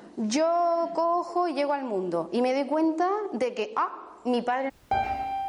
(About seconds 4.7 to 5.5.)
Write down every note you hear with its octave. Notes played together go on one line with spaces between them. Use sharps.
G5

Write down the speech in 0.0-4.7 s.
yo cojo y llego al mundo y me doy cuenta de que, ah, mi padre